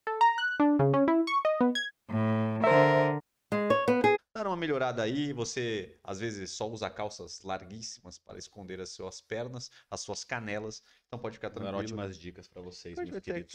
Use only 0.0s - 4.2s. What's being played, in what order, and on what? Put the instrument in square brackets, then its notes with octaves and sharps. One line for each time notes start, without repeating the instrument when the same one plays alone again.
[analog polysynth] A4
A#5
F#6
D4
C#3
C#4
E4
C#6
D#5
B3
G#6
[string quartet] A2
[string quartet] D3 A#4 [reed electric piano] C5 E5
[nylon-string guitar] G#3
C#5
B3
G#4